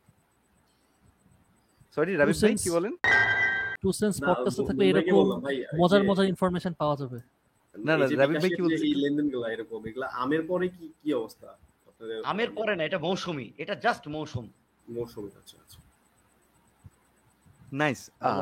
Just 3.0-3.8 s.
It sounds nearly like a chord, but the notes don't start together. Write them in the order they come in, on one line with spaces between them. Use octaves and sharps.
A#6 B6 G6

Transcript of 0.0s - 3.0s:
সরি ভাই কি বলেন?